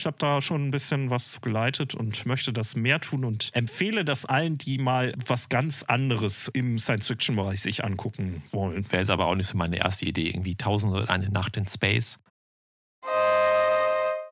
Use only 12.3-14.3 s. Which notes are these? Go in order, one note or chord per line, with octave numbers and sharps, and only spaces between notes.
C5 D#5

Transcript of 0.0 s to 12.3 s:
Ich habe da schon ein bisschen was geleitet und möchte das mehr tun und empfehle das allen, die mal was ganz anderes im Science-Fiction-Bereich sich angucken wollen. Wäre jetzt aber auch nicht so meine erste Idee, irgendwie Tausende eine Nacht in Space.